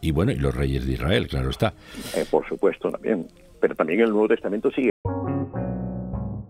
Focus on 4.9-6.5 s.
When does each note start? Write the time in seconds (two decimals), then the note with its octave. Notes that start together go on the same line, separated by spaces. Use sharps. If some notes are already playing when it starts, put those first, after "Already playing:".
5.05 G2 C4 C#4 A#4
5.24 C#3 F3 F#4
5.54 B1 A#2 F#3 C4
6.12 C2 G#2